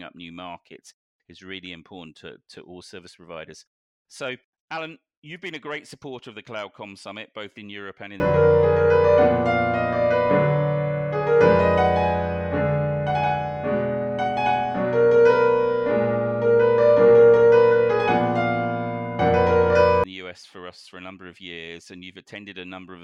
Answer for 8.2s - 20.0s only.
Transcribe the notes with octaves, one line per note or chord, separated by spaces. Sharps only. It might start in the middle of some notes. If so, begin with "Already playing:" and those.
Already playing: F2 D3 F#3 D4 B4
A#4
G#4
A#4
B4
D5
A#2 F3 B3 D4 F#5
F5
D#5
D5
B4
D3 F#3 D4
G#4
A#4
F2 F3 G#3 D4 B4
D#5
F#5
G#5
D3 G#3 D4
F#5
G#5
F#5
B2 G#3 D4
F#5
G#5
F#5
B2 F#3 D4
A#4
A#4
B4
A#4
A#2 G#3 D4
A#4
B4
D5
A#2 F#3 A#3 D4 A#4
A#4
A#4
B4
B4
G#4
G#5
A#2 F3 B3 D4 F#5
F5
F2 F3 A#3 D4 F#5
B4
A#4
A#4
D5
B4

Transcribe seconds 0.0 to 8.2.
up new markets is really important to, to all service providers. So, Alan, you've been a great supporter of the CloudCom Summit, both in Europe and in